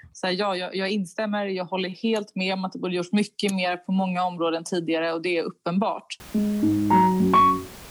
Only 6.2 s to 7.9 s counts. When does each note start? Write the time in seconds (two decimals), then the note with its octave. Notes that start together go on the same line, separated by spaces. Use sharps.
6.34 G#3
6.62 G#2
6.90 F#3 A#5
7.20 F#2
7.33 C#6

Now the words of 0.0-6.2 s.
Så här, ja, jag, jag, instämmer, jag håller helt med om att det borde gjorts mycket mer på många områden tidigare och det är uppenbart.